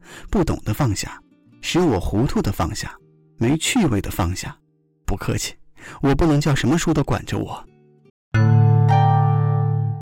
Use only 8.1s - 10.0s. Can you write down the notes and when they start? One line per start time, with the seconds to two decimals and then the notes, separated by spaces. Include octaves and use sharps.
8.34 A2 D3 F#6
8.89 D5 G5 A#5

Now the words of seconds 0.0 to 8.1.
不懂的放下，使我糊涂的放下，没趣味的放下。不客气，我不能叫什么书都管着我。